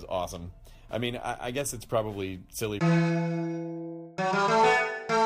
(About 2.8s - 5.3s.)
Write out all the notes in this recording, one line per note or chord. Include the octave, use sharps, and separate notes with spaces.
E3
F#3
G3
A3
B3
A3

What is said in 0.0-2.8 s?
awesome. I mean, I, I, guess it's probably silly